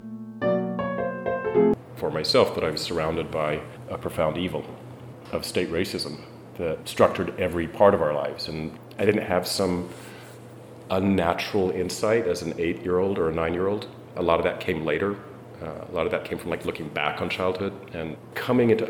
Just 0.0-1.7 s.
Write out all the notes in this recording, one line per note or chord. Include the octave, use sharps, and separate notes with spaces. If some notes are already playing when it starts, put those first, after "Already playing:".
Already playing: A#2 A3
B2 F#3 A#3 D5
C#5
C5
C5
A4
C3 F3 A3 G#4